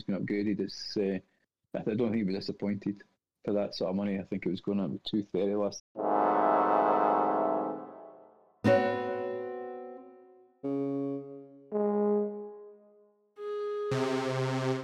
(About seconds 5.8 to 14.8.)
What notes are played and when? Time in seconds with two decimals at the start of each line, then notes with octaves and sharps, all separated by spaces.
5.98 G#2 C3 E3 F#3 A3
8.64 B3 C4 F#4 C#5
10.64 C#3
11.72 G#3
13.38 G#4
13.91 C3